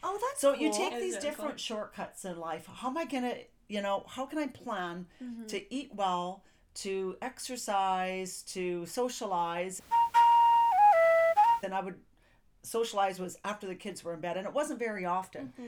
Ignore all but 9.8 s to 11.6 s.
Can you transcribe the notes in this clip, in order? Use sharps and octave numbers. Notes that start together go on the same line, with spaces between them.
A#5
A#5
F#5
G#5
E5
G#5
A#5